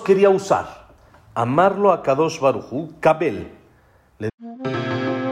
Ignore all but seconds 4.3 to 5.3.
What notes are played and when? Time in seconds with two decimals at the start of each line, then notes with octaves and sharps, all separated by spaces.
4.40 A#3
4.57 C4
4.65 C3
4.74 A#2
4.91 A#2
5.07 A#2